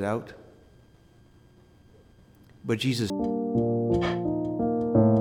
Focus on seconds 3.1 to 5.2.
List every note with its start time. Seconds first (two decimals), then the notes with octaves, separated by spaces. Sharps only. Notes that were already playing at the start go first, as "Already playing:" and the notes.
Already playing: G3 D4
3.19 A#3
3.55 A#2
3.90 F3
4.25 D#4
4.59 A#3
4.95 A2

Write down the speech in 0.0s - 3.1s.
out. But Jesus